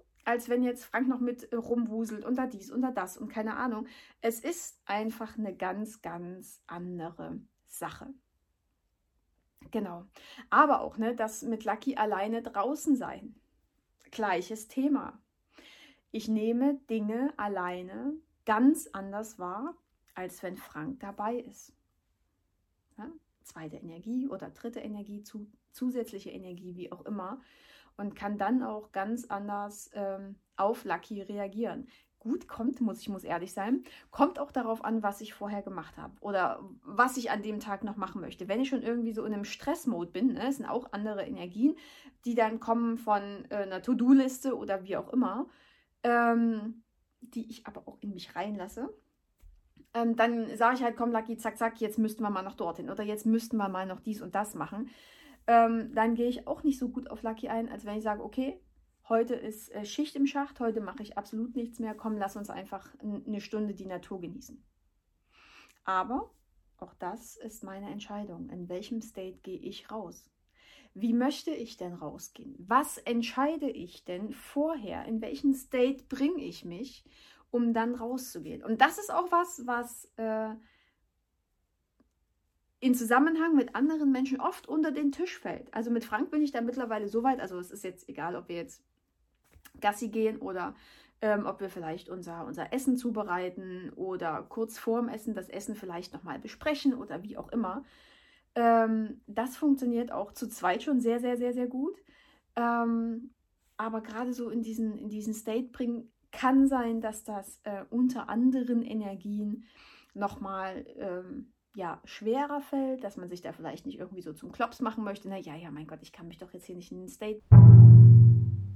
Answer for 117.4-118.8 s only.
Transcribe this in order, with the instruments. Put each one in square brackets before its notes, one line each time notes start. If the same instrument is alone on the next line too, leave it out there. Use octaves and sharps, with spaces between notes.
[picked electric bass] G2 A#2 E3 G3